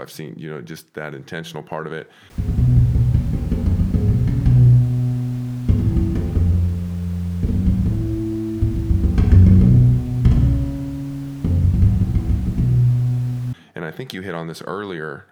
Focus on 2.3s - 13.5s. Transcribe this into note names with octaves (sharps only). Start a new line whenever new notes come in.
G#2
C#3
B2
G#2
A2
C#3
F2
F2
F2
F#2
G#2
B2
C#3
B2
G#2
A2
F#2
F2
F2
G#2
F#2
G#2
A2
A2
A2
F#2
F2
G#2
F#2
A2
B2
B2
C#3
F2
F#2
A2
G#2
A2
G#2
F#2
A2
B2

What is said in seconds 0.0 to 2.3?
I've seen you know just that intentional part of it,